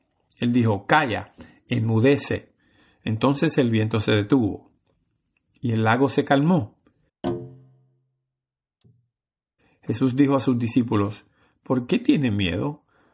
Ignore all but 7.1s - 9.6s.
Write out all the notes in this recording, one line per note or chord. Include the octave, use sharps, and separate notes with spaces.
C2 F2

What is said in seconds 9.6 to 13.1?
Jesús dijo a sus discípulos, ¿por qué tienen miedo?